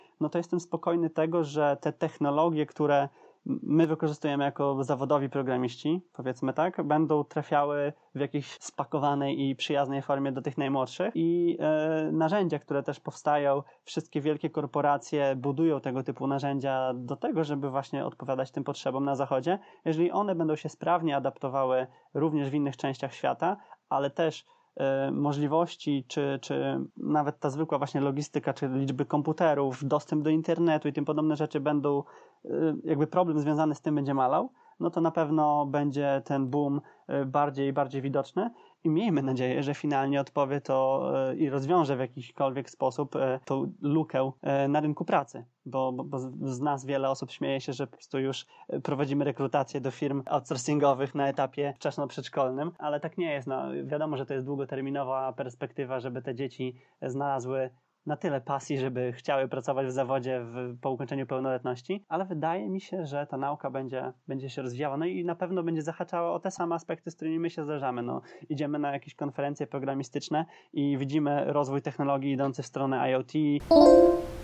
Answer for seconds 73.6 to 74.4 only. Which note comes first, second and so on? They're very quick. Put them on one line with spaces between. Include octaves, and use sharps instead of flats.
E4 D4 F4 C5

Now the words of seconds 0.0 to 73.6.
no to jestem spokojny tego, że te technologie, które my wykorzystujemy jako zawodowi programiści, powiedzmy tak, będą trafiały w jakiejś spakowanej i przyjaznej formie do tych najmłodszych i e, narzędzia, które też powstają, wszystkie wielkie korporacje budują tego typu narzędzia do tego, żeby właśnie odpowiadać tym potrzebom na zachodzie. Jeżeli one będą się sprawnie adaptowały również w innych częściach świata, ale też możliwości, czy, czy nawet ta zwykła właśnie logistyka, czy liczby komputerów, dostęp do internetu i tym podobne rzeczy będą, e, jakby problem związany z tym będzie malał, no to na pewno będzie ten boom e, bardziej i bardziej widoczny i miejmy nadzieję, że finalnie odpowie to e, i rozwiąże w jakikolwiek sposób e, tą lukę na rynku pracy. Bo, bo, bo, z nas wiele osób śmieje się, że po prostu już prowadzimy rekrutację do firm outsourcingowych na etapie wczesno-przedszkolnym, ale tak nie jest. No, wiadomo, że to jest długoterminowa perspektywa, żeby te dzieci znalazły na tyle pasji, żeby chciały pracować w zawodzie w, po ukończeniu pełnoletności, ale wydaje mi się, że ta nauka będzie, będzie się rozwijała, no i na pewno będzie zahaczała o te same aspekty, z którymi my się zderzamy. No, idziemy na jakieś konferencje programistyczne i widzimy rozwój technologii idący w stronę IoT,